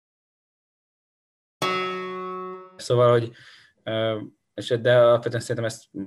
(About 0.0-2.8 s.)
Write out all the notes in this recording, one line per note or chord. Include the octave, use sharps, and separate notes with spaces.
F#3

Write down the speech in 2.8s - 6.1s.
Szóval, hogy és de alapvetően szerintem ezt